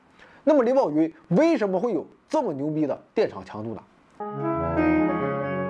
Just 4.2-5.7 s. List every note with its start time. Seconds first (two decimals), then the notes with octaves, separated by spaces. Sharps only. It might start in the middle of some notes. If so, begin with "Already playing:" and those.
Already playing: G#3
4.31 C#3
4.43 E4
4.54 E2
4.75 F3 D#4
4.98 G#3
5.08 C#4
5.19 C#3
5.42 F#2 C#4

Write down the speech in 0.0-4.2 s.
那么雷暴云为什么会有这么牛逼的电场强度呢？